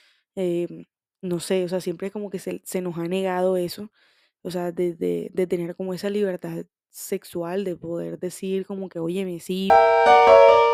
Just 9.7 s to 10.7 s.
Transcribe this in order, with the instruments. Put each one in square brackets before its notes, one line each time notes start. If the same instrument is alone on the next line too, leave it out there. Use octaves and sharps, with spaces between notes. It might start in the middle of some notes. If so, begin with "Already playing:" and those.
Already playing: [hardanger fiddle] A#4 [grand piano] E5 G5
[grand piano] D5 F#5
C#5 E5
D5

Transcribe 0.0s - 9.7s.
em, no sé, o sea, siempre como que se, nos ha negado eso, o sea, de tener como esa libertad sexual, de poder decir como que, oye, sí,